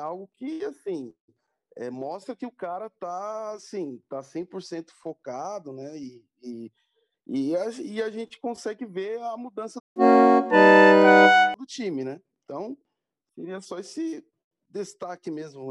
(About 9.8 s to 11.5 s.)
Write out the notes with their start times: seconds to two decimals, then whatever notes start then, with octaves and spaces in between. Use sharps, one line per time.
9.99 A#3 C#4 F#4
10.52 G3 D#4 B4 A5
11.04 F#5